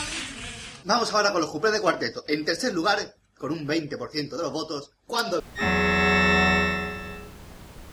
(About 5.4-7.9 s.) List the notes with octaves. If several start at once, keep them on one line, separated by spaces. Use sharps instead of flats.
E2 F#3 G#4 E6 A6 A#6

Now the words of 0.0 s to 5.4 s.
libre. Vamos ahora con los cuplés de cuarteto. En tercer lugar, con un 20% de los votos, cuando